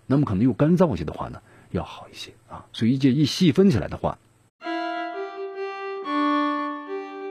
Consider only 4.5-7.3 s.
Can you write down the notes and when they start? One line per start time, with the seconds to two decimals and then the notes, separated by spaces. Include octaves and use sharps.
4.62 E4 F5
5.13 G4
5.54 G4
6.04 D4 C#6
6.87 G4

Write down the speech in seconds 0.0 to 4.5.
那么可能又干燥些的话呢，要好一些啊。所以一一细分起来的话，